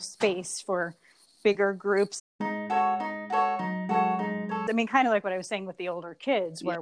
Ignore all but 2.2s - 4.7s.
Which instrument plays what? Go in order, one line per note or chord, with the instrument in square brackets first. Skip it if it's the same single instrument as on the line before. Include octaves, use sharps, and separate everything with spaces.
[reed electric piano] G#3 [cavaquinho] D#4
[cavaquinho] F#4 A4 C#5
D#4
F#4 A4 C#5
[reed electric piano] F#3 [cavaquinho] D#4
[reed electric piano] G#3 [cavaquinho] F#4 A4 C#5
[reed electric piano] G#3 [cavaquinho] D#4
[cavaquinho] A4 C#5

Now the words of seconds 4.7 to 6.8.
I mean, kind of like what I was saying with the older kids, where yeah.